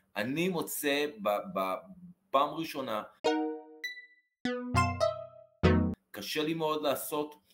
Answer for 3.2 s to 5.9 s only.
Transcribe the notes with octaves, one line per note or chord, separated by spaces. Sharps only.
D#4 A#4 F#5
B6
B3
F#2 B2 F5 C6 E7
D#5 E5
F2 D#3 F#3 A3 B3 D#4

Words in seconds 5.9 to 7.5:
קשה לי מאוד לעשות